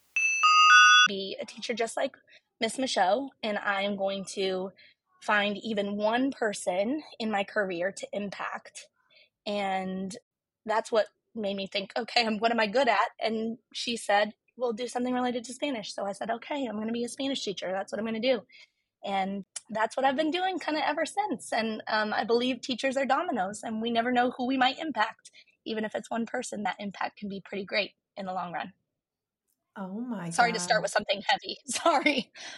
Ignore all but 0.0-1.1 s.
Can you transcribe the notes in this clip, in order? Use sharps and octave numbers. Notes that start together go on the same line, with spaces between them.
E7
D#6
F#6